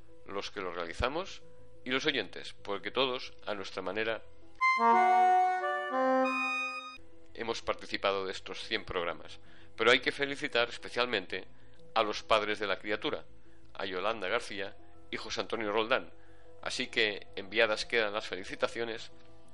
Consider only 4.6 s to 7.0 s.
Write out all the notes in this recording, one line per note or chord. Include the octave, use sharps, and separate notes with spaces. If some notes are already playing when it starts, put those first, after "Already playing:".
C6
A#3
F#4
D5
C4
D#6